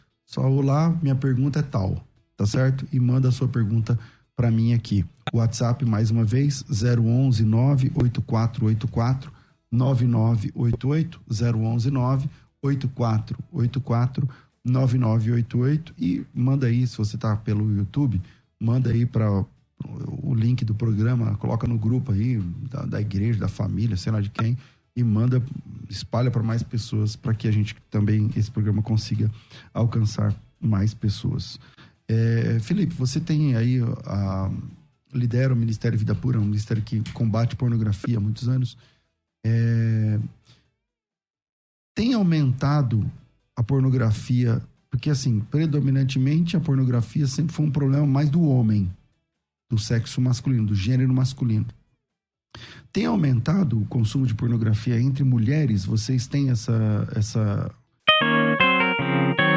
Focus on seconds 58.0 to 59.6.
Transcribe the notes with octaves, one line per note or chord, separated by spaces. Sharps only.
D#5
D#3 A#3 C#4 C#5
F#3 C4 C5
A#4
C#3 F3 C4
D#3 F#3 C4 C#5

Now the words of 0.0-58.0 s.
só olá, minha pergunta é tal tá certo? E manda a sua pergunta para mim aqui. WhatsApp mais uma vez 011 98484 9988 011 98484 9988 e manda aí se você tá pelo YouTube, manda aí para o link do programa, coloca no grupo aí da, da igreja, da família, sei lá de quem e manda, espalha para mais pessoas para que a gente também esse programa consiga alcançar mais pessoas. É, Felipe, você tem aí a, lidera o Ministério Vida Pura, um ministério que combate pornografia há muitos anos. É, tem aumentado a pornografia, porque assim, predominantemente a pornografia sempre foi um problema mais do homem, do sexo masculino, do gênero masculino. Tem aumentado o consumo de pornografia entre mulheres? Vocês têm essa, essa